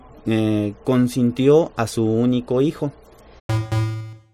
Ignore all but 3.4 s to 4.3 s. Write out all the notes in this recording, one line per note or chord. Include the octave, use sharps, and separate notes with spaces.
A2
A2